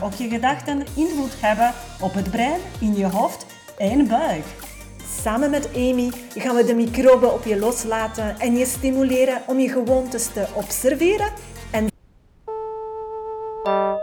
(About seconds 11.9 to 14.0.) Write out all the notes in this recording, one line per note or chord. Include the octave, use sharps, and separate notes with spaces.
A4
G3 D#5